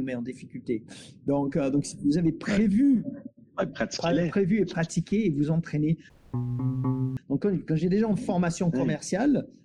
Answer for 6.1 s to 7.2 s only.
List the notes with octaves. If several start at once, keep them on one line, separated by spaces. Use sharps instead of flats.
B2
C3
C3